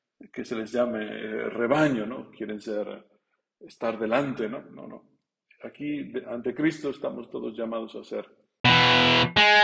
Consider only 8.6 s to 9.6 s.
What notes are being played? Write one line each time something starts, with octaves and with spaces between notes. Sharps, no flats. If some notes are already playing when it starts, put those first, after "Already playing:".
B2 E3
G#3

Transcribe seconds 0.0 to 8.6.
que se les llame eh, rebaño, ¿no? Quieren ser, estar delante, ¿no? No, no. Aquí ante Cristo estamos todos llamados a ser